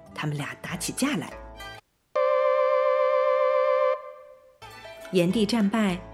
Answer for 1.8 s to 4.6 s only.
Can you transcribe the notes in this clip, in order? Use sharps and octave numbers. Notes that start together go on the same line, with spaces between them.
C5 D5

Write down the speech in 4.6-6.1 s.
炎帝战败，